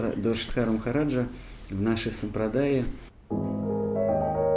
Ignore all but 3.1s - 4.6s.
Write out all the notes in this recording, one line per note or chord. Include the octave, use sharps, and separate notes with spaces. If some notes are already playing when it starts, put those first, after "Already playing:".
G#1 G#2 E3 G#4
A#4
G#4
G#4
C#5 E5
D#2 D#3 D#5 G5
D#5 G5
A#4 C#5